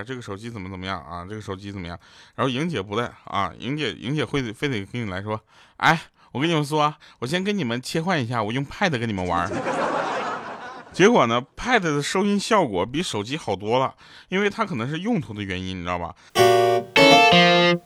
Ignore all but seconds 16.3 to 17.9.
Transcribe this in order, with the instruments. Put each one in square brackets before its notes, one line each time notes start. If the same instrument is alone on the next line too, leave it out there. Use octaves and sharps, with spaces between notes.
[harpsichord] A#2 F#4 G4
[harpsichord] D#3 E3 C#4 [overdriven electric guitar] A4
[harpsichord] A#3
[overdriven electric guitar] F3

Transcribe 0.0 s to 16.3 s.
这个手机怎么怎么样啊？这个手机怎么样？然后莹姐不带啊，莹姐莹姐会非得跟你来说，哎，我跟你们说，我先跟你们切换一下，我用 Pad 跟你们玩。结果呢，Pad 的收音效果比手机好多了，因为它可能是用途的原因，你知道吧？